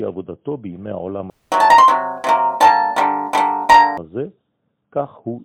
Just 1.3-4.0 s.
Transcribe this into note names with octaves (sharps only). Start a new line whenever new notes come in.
C3 F#3
A5
A#5
C6
C3 F#3
C3 F#3 A#3
D3 G3 A#3 A5
D3 G3 A#3
D3 G3 A#3
D3 G3 A#3 A#5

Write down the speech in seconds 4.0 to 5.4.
הזה, כך הוא